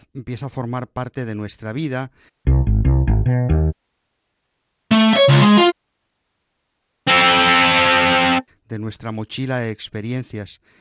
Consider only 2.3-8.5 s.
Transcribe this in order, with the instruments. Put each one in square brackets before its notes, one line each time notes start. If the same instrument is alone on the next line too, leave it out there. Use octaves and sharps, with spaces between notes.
[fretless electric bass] C2
G#1
C2
G#1
B2
D#2
[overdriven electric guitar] A3
C#5 E5
C#2
G#3
F4
[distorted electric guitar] C4 A4